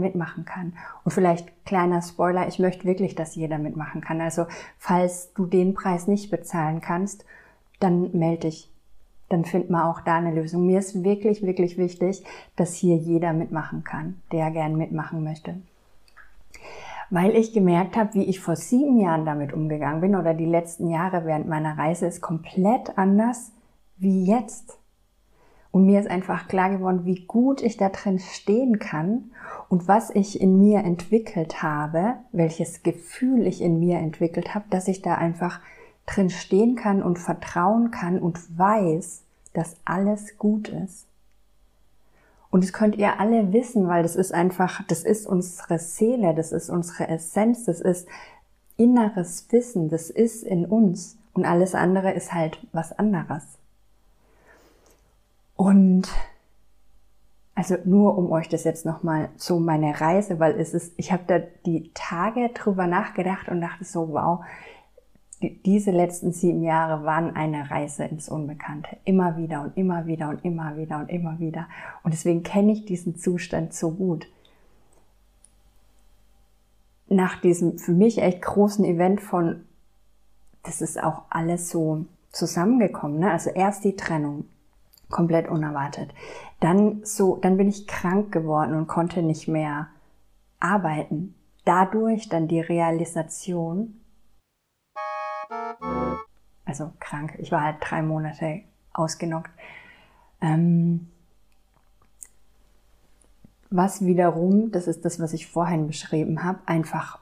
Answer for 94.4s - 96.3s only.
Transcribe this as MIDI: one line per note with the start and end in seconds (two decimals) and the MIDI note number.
94.96 95.43 75
94.96 95.43 80
94.96 95.43 85
95.50 95.71 58
95.50 95.71 69
95.50 95.71 70
95.82 96.12 38
95.82 96.12 53
95.82 96.12 59
95.82 96.21 69
95.82 96.21 85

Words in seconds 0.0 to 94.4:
mitmachen kann. Und vielleicht kleiner Spoiler, ich möchte wirklich, dass jeder mitmachen kann. Also falls du den Preis nicht bezahlen kannst, dann melde dich dann findet man auch da eine Lösung. Mir ist wirklich, wirklich wichtig, dass hier jeder mitmachen kann, der gern mitmachen möchte. Weil ich gemerkt habe, wie ich vor sieben Jahren damit umgegangen bin oder die letzten Jahre während meiner Reise ist komplett anders wie jetzt. Und mir ist einfach klar geworden, wie gut ich da drin stehen kann und was ich in mir entwickelt habe, welches Gefühl ich in mir entwickelt habe, dass ich da einfach drin stehen kann und vertrauen kann und weiß, dass alles gut ist. Und das könnt ihr alle wissen, weil das ist einfach, das ist unsere Seele, das ist unsere Essenz, das ist inneres Wissen, das ist in uns. Und alles andere ist halt was anderes. Und also nur um euch das jetzt nochmal so meine Reise, weil es ist, ich habe da die Tage drüber nachgedacht und dachte so, wow, diese letzten sieben Jahre waren eine Reise ins Unbekannte. Immer wieder und immer wieder und immer wieder und immer wieder. Und deswegen kenne ich diesen Zustand so gut. Nach diesem für mich echt großen Event von, das ist auch alles so zusammengekommen. Ne? Also erst die Trennung, komplett unerwartet. Dann so, dann bin ich krank geworden und konnte nicht mehr arbeiten. Dadurch dann die Realisation,